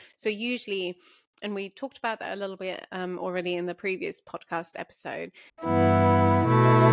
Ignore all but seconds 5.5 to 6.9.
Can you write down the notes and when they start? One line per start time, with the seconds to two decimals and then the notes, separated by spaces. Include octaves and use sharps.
5.64 G2 E3 B3 E4
6.46 B2 A3 E4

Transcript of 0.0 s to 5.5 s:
So usually and we talked about that a little bit um already in the previous podcast episode.